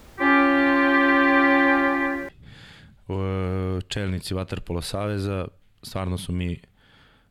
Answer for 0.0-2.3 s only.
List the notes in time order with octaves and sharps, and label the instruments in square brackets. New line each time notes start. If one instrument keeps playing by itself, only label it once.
[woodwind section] C#4 F4 G4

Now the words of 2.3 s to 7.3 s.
Mm. Čelnici Vaterpola Saveza stvarno su mi